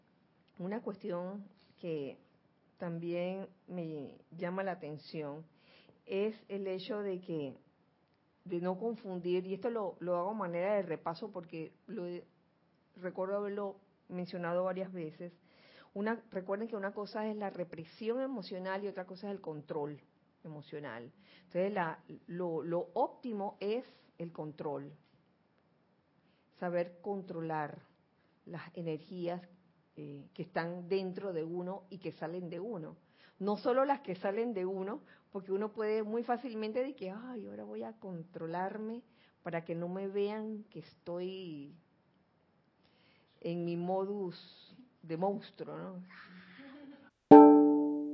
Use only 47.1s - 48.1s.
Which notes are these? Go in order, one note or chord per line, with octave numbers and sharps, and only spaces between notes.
D4 A4 G5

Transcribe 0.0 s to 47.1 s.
una cuestión que también me llama la atención es el hecho de que de no confundir, y esto lo, hago a manera de repaso porque lo, recuerdo haberlo mencionado varias veces. Una, recuerden que una cosa es la represión emocional y otra cosa es el control emocional. Entonces, la, lo, lo óptimo es el control, saber controlar las energías eh, que están dentro de uno y que salen de uno. No solo las que salen de uno, porque uno puede muy fácilmente decir que, ay, ahora voy a controlarme para que no me vean que estoy en mi modus de monstruo, ¿no?